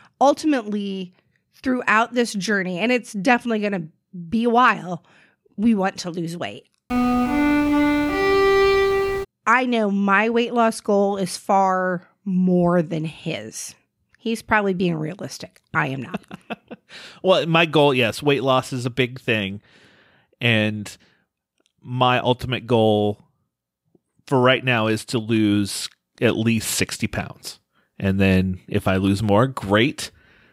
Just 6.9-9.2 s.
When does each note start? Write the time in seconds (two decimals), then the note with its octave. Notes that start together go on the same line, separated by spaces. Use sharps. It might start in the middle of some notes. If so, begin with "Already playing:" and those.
Already playing: B3
7.29 D4
7.71 D4
8.13 G4